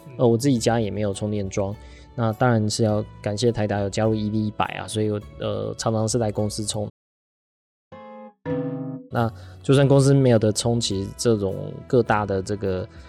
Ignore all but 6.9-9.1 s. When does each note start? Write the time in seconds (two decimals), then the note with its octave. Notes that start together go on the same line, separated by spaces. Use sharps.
7.92 A3 G#4 C5
8.46 C3 D#3 C#4 B4